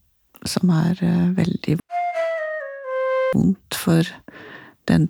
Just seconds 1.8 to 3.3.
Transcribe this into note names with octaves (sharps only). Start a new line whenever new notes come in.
F5
E5
D#5
C#5
C5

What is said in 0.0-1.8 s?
som er eh, veldig